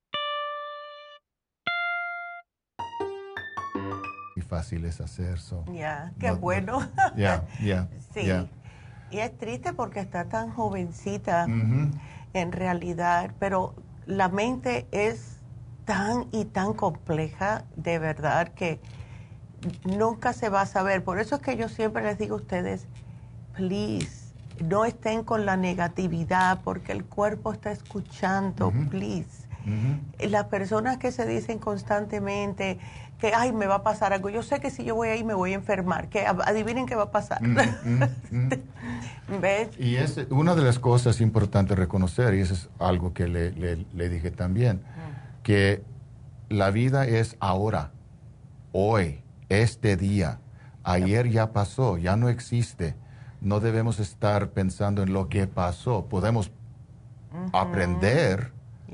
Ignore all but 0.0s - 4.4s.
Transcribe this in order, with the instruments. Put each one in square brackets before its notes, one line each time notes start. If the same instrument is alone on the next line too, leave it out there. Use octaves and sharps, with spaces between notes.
[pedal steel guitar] D5
F5
[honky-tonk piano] A#5
G4
A6
C#6
G2
D6
D#7